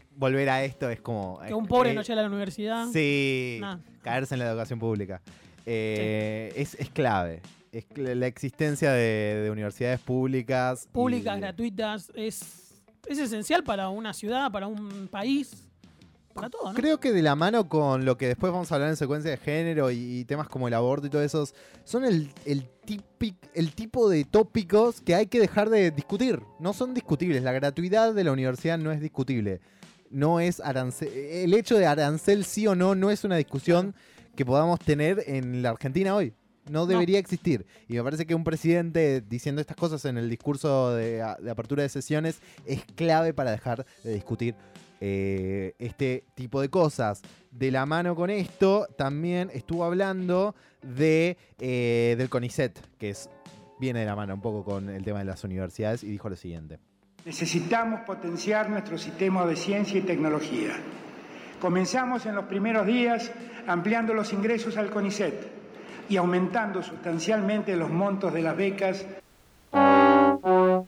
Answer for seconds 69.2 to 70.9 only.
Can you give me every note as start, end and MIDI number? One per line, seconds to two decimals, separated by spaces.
69.73 70.30 43
69.73 70.30 61
70.44 70.75 54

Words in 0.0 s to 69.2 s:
volver a esto es como... Que un pobre eh, no llegue a la universidad. Sí, Nah. caerse en la educación pública. Eh, es, es clave. Es la existencia de, de universidades públicas. y- Públicas, gratuitas, es, es esencial para una ciudad, para un país. Para todo, ¿no? Creo que de la mano con lo que después vamos a hablar en secuencia de género y, y temas como el aborto y todo eso, son el, el, típic- el tipo de tópicos que hay que dejar de discutir. No son discutibles. La gratuidad de la universidad no es discutible. No es arancel. El hecho de arancel sí o no no es una discusión que podamos tener en la Argentina hoy. No debería existir. Y me parece que un presidente diciendo estas cosas en el discurso de, de apertura de sesiones es clave para dejar de discutir eh, este tipo de cosas. De la mano con esto, también estuvo hablando de, eh, del CONICET, que es, viene de la mano un poco con el tema de las universidades, y dijo lo siguiente. Necesitamos potenciar nuestro sistema de ciencia y tecnología. Comenzamos en los primeros días ampliando los ingresos al CONICET y aumentando sustancialmente los montos de las becas